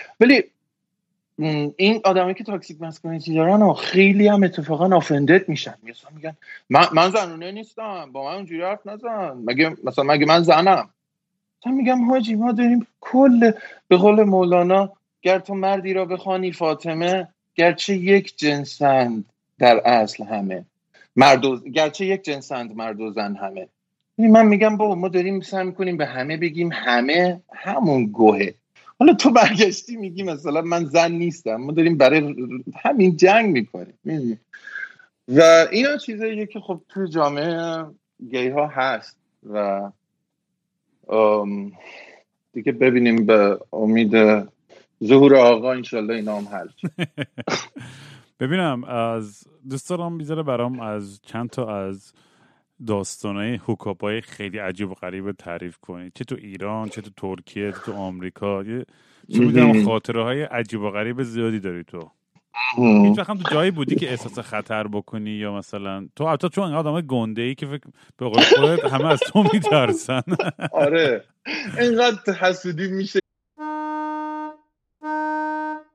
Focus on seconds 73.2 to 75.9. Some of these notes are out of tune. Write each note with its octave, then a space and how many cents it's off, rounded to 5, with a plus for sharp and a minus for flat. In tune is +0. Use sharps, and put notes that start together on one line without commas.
D#4 -30
D#4 -20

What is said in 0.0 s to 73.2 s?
ولی این آدمی که تاکسیک مسکولینیتی دارن و خیلی هم اتفاقا آفندت میشن. مثلا میگن من, من زنونه نیستم با من اونجوری حرف نزن. مگه مثلا مگه من زنم؟ من میگم حاجی ما داریم کل به قول مولانا گر تو مردی را بخوانی فاطمه گرچه یک جنسند در اصل همه. مرد گرچه یک جنسند مرد و زن همه. یعنی من میگم بابا ما داریم سعی می‌کنیم به همه بگیم همه همون گوهه. حالا تو برگشتی میگی مثلا من زن نیستم ما داریم برای همین جنگ می‌کنیم و اینا چیزاییه که خب تو جامعه گی ها هست و دیگه ببینیم به امید ظهور آقا انشالله اینا هم حل ببینم از دوست دارم بیزاره برام از چند تا از داستانه های خیلی عجیب و غریب تعریف کنید چه تو ایران چه تو ترکیه چه تو آمریکا. چه می‌دونم خاطره های عجیب و غریب زیادی داری تو. هیچ وقت هم تو جایی بودی که احساس خطر بکنی یا مثلا تو البته چون انقدر آدم گنده ای که فکر به قول همه از تو میترسن. آره. اینقدر حسودی میشه